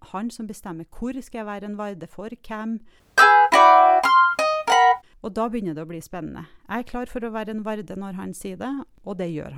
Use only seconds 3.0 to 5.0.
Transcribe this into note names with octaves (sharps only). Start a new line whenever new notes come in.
G#4 B4 E6 G6
E4 F#4 D5 G5
C6 F6
D#5
A#4 F#5 B5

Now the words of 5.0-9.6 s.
og da begynner det å bli spennende. Jeg er klar for å være en varde når han sier det, og det gjør